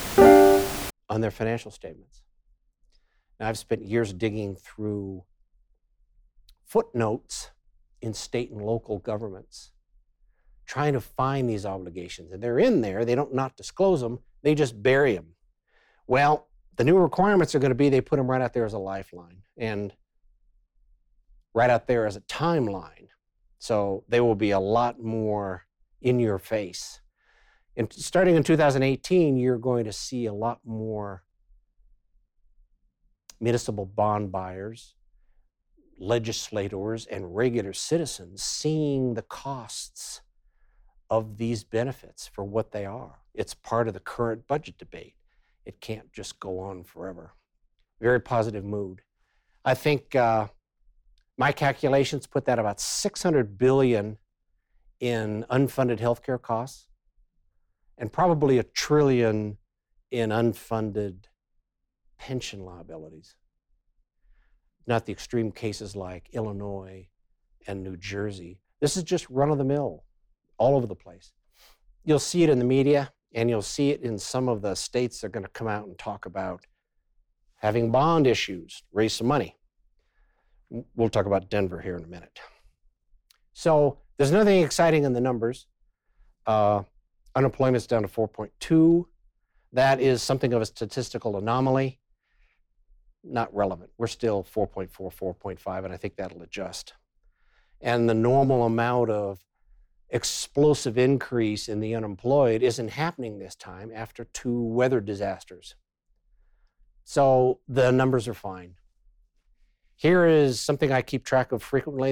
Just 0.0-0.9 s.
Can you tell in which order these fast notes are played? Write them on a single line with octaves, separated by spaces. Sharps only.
G4 D4 F5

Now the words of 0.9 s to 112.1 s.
on their financial statements. Now, I've spent years digging through footnotes in state and local governments trying to find these obligations. And they're in there, they don't not disclose them, they just bury them. Well, the new requirements are going to be they put them right out there as a lifeline. And right out there as a timeline. So they will be a lot more in your face. And starting in 2018, you're going to see a lot more municipal bond buyers, legislators, and regular citizens seeing the costs of these benefits for what they are. It's part of the current budget debate. It can't just go on forever. Very positive mood. I think uh, my calculations put that about 600 billion in unfunded healthcare costs and probably a trillion in unfunded pension liabilities. Not the extreme cases like Illinois and New Jersey. This is just run of the mill all over the place. You'll see it in the media and you'll see it in some of the states that are going to come out and talk about having bond issues, raise some money. We'll talk about Denver here in a minute. So there's nothing exciting in the numbers. Uh, unemployment's down to 4.2. That is something of a statistical anomaly. Not relevant. We're still 4.4, 4.5, and I think that'll adjust. And the normal amount of explosive increase in the unemployed isn't happening this time after two weather disasters. So the numbers are fine. Here is something I keep track of frequently.